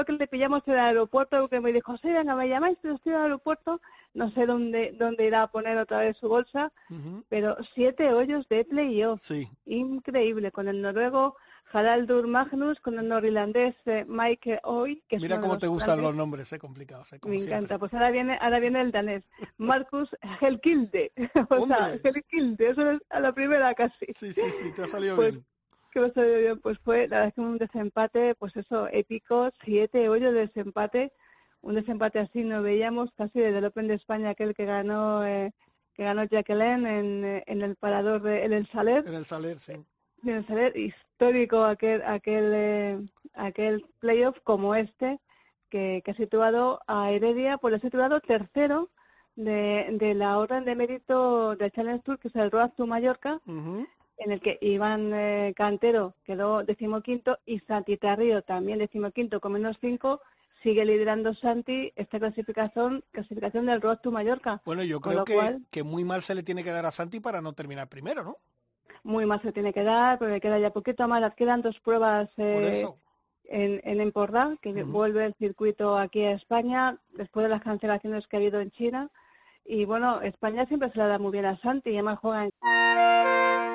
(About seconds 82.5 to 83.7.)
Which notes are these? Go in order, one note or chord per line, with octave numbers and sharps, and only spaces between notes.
A#3 F4 A#5
F5
C5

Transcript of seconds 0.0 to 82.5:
que le pillamos en el aeropuerto, que me dijo, sí, venga, me llamáis, pero estoy en el aeropuerto, no sé dónde, dónde irá a poner otra vez su bolsa, pero siete hoyos de playoff. Sí. Increíble, con el noruego Haraldur Magnus, con el norirlandés eh, Mike Oy. Que Mira cómo te gustan los nombres, es eh, complicado. Eh, Me encanta, pues ahora viene, ahora viene el danés, Marcus Helkilde. o sea, Helkilde, eso es a la primera casi. Sí, sí, sí, te ha salido pues, bien. Que me ha salido bien, pues fue, la verdad es que un desempate, pues eso, épico, siete hoyos de desempate un desempate así no veíamos casi desde el Open de España aquel que ganó eh, que ganó Jacqueline en, eh, en el parador de en el Saler en el Saler sí en el Saler histórico aquel aquel eh, aquel playoff como este que, que ha situado a Heredia pues lo ha situado tercero de, de la orden de mérito del Challenge Tour que es el Road to Mallorca en el que Iván Cantero quedó decimoquinto y Santi Tarrío también decimoquinto con menos cinco sigue liderando Santi esta clasificación clasificación del Road to Mallorca. Bueno, yo creo que, que muy mal se le tiene que dar a Santi para no terminar primero, ¿no? Muy mal se tiene que dar, porque queda ya poquito más, quedan dos pruebas eh, en, en que vuelve el circuito aquí a España, después de las cancelaciones que ha habido en China. Y bueno, España siempre se la da muy bien a Santi, y además juega en